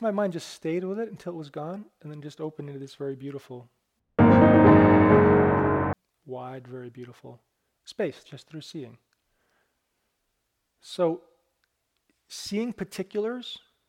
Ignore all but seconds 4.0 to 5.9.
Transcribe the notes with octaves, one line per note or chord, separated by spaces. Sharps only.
G#1 F#2 D#3 A#3
C4
D#4
D#4
G#1 F#2 D#3 G#4
F#1 F#2 C#3 G#3